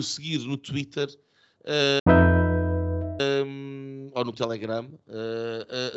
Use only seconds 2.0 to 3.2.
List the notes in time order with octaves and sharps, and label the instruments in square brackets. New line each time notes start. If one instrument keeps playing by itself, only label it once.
[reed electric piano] F2 D#4 B4 E5 G6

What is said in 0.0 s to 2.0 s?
o seguir no Twitter